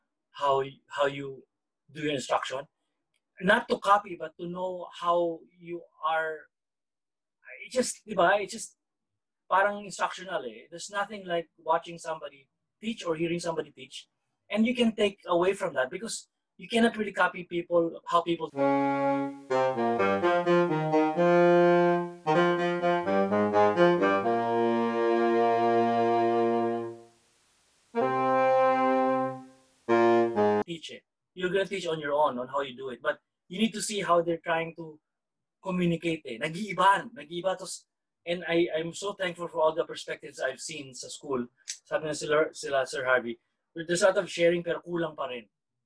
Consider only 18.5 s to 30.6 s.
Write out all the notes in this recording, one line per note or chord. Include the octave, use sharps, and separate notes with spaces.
C#3 C#4
C3 C4
A#2 A#3
G2 G3
F3
F3
D#3
D#3
F3
D#3
F3
F3
F3
G2 G3
G#2 G#3
G#2 G#3
F3
G2 G3
A#2 A#3
A#3
C3 C4
A#2 A#3
G#2 G#3